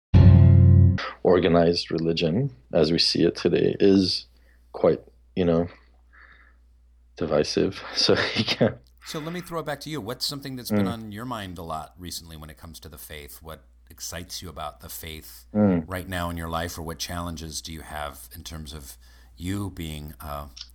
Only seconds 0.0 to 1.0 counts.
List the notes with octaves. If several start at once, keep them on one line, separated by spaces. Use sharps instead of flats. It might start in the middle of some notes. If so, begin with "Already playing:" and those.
F#2 C3 E3 F3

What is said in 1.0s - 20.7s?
organized religion, as we see it today, is quite, you know, divisive. So you can't. So let me throw it back to you. What's something that's been mm. on your mind a lot recently when it comes to the faith? What excites you about the faith mm. right now in your life, or what challenges do you have in terms of you being uh,